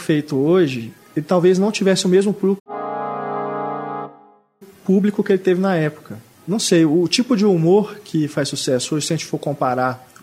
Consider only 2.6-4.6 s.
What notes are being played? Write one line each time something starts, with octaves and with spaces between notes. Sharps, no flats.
D3 G#3 A#3 C4 G#4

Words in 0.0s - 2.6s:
feito hoje, ele talvez não tivesse o mesmo